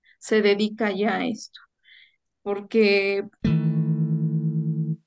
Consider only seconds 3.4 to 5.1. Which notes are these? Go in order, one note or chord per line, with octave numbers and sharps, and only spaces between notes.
D#3 E3 A3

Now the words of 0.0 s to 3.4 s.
se dedica ya a esto, porque